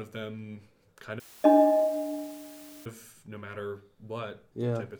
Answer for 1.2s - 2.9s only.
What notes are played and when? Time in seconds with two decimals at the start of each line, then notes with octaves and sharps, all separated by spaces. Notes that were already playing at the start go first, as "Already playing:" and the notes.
1.44 D4 D#5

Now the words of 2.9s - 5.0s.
of no matter what Yeah. type of